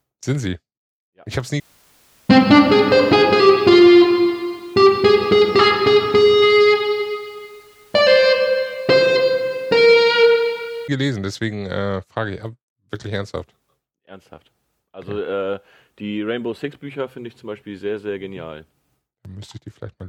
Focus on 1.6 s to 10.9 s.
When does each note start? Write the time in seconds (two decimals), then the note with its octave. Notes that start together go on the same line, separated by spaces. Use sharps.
2.30 C4
2.51 D4
2.72 G#4
2.92 C5
3.13 G#4
3.33 G#4
3.40 G4
3.67 F4
4.77 G4
5.04 G#4
5.32 G#4
5.56 G4
5.59 G#4
5.87 G#4
6.15 G#4
7.95 D5
8.07 C5
8.90 C5
9.72 A#4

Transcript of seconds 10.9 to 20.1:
gelesen, deswegen äh, frage ich ab, wirklich ernsthaft. Ernsthaft. Also, äh, die Rainbow Six Bücher finde ich zum Beispiel sehr, sehr genial. Dann müsste ich die vielleicht mal